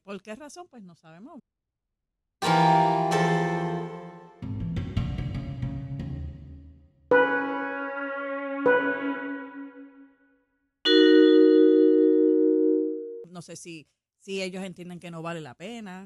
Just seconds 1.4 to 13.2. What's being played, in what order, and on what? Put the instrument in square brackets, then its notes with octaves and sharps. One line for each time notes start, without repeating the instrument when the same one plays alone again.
[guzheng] E3 F3 A#3 F4 G4
E2 F3 A4 C5
[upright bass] G#1
E3
F#2
D3
D3
C#3
C#3
D#2
[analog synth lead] C#4 [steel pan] B4
[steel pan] B4
[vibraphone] D#4 F#4 A#4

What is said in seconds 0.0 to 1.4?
¿Por qué razón? Pues no sabemos.